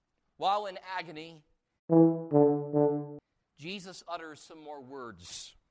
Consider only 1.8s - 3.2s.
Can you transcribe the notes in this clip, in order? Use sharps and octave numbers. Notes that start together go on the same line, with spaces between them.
E3
D3
D3